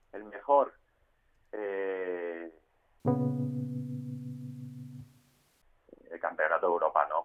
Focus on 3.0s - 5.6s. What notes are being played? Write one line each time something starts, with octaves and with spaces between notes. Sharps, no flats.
A#2 C#3 B3